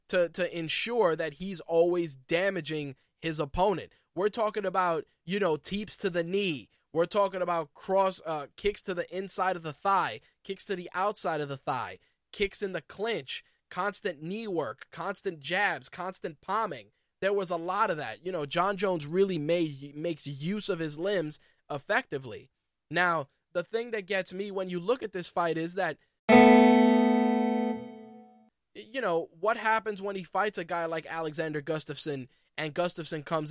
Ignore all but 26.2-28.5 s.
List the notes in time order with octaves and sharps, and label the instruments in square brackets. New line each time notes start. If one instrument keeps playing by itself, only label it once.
[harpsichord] A3 B3